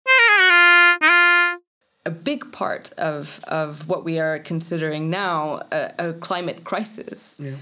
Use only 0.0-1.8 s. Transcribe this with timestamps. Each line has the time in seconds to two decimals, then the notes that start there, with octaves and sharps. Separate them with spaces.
0.08 C5
0.19 A#4
0.28 G#4
0.40 F#4
0.50 F4
1.02 D#4
1.10 F4